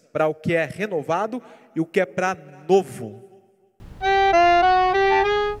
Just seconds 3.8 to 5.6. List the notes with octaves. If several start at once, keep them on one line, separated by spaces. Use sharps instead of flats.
G4 G5
F4 F5
F#4 F#5
G4 G5
A5
G#4 G#5